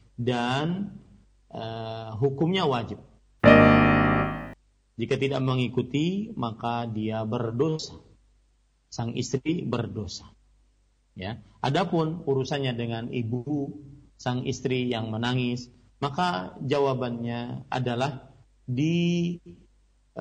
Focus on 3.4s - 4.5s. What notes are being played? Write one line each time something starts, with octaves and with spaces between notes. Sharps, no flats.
G#1 G3 A#3 D4 D5 D#5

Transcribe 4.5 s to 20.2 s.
Jika tidak mengikuti, maka dia berdosa. Sang istri berdosa. Ya. Adapun urusannya dengan ibu sang istri yang menangis, maka jawabannya adalah diterangkan